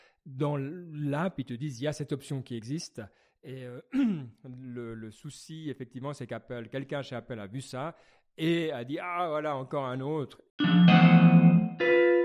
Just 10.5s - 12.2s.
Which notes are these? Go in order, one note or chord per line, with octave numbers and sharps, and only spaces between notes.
F3 D4
E2 F3 A3 C5 D#5 F#5
F4 B4